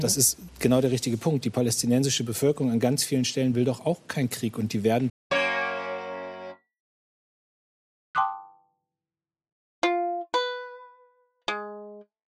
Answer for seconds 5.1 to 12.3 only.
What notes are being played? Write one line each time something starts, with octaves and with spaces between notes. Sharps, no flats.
F#2 A#3 C#5
G5 A5 C6 D6 D#6 F#6
F4
B4
G#3